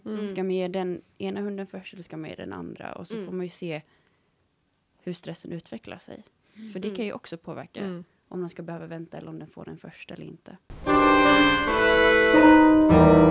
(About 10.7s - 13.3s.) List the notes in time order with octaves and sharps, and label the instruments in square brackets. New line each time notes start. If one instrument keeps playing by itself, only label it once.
[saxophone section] B2 D#3 D4 [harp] G4 [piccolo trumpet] C5
[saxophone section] C#3 G3 D4
[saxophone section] A3 E4 [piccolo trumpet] B4
[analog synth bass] D#4 [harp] C5 D#5 A#5
[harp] E2 A#3 [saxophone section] G3